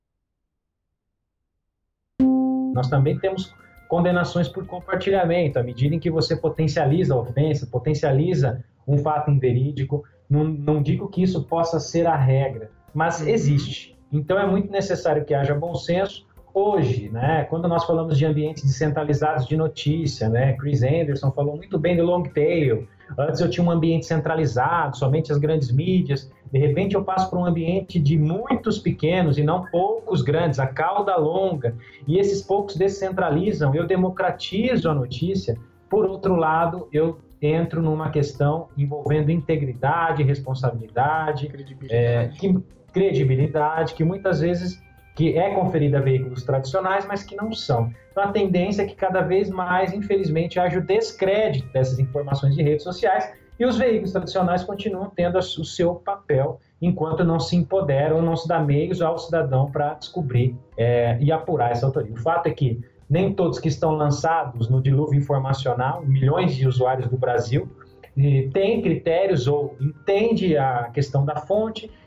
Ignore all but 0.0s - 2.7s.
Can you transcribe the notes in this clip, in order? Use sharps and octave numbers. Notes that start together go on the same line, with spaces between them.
C4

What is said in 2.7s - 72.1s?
Nós também temos condenações por compartilhamento, à medida em que você potencializa a ofensa, potencializa um fato inverídico. Não, não digo que isso possa ser a regra, mas uhum. existe. Então é muito necessário que haja bom senso. Hoje, né, quando nós falamos de ambientes descentralizados de notícia, né, Chris Anderson falou muito bem do long tail. Antes eu tinha um ambiente centralizado, somente as grandes mídias. De repente eu passo para um ambiente de muitos pequenos e não poucos grandes, a cauda longa. E esses poucos descentralizam, eu democratizo a notícia. Por outro lado, eu entro numa questão envolvendo integridade, responsabilidade, credibilidade. É, que, credibilidade que muitas vezes que é conferida a veículos tradicionais, mas que não são. Então a tendência é que cada vez mais, infelizmente, haja o descrédito dessas informações de redes sociais e os veículos tradicionais continuam tendo o seu papel enquanto não se empoderam, não se dá meios ao cidadão para descobrir é, e apurar essa autoria. O fato é que nem todos que estão lançados no dilúvio informacional, milhões de usuários do Brasil, tem critérios ou entende a questão da fonte,